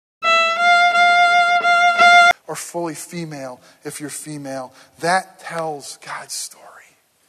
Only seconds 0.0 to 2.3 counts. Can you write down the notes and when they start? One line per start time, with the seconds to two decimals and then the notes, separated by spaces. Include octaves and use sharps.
0.25 E5
0.59 F5
0.94 F5
1.63 F5
1.98 F5